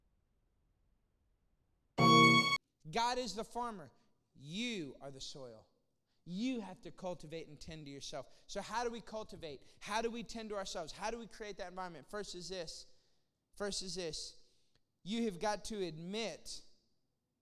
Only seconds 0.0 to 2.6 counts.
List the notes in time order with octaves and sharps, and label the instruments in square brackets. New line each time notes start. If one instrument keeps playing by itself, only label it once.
[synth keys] C3 E3 A#3 [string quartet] C#6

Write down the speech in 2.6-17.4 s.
God is the farmer, you are the soil. You have to cultivate and tend to yourself. So, how do we cultivate? How do we tend to ourselves? How do we create that environment? First is this. First is this. You have got to admit